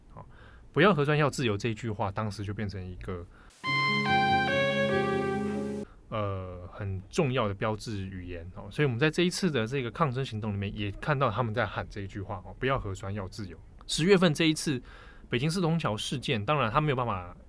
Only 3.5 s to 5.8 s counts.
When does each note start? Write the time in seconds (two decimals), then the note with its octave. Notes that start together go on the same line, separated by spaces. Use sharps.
3.66 C#3 C6
3.87 G#3
4.08 F2 G5
4.29 F2
4.50 C#3 C#5
4.71 G#3
4.92 F2 G4
5.12 F2
5.33 G#3
5.55 C#4